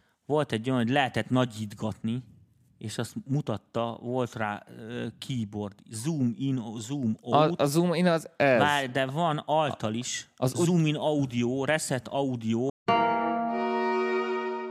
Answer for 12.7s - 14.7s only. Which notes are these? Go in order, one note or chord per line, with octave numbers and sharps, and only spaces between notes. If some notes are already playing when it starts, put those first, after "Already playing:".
E3 A#3
F#4 A#4 D#5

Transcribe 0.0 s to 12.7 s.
volt egy olyan, hogy lehetett nagyítgatni, és azt mutatta, volt rá ö, keyboard, zoom in, zoom out, A, a zoom in az ez. Várj, de van altal is. Az zoom in audio, reset audio.